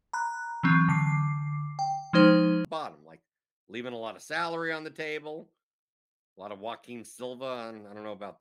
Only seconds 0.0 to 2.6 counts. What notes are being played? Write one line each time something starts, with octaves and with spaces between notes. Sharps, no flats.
A#5 B5 F#6
E3 F#3 C4
D3 D6 C7
G5
F3 G#3 D#4 C5